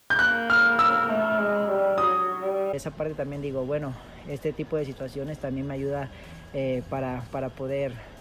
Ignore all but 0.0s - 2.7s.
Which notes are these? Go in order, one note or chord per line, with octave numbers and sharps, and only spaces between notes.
G6
A#3 F#6
F6
E6
A3
G#3
G3
F#3 D#6
G3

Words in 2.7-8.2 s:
esa parte también digo, bueno, este tipo de situaciones también me ayuda eh, para, para poder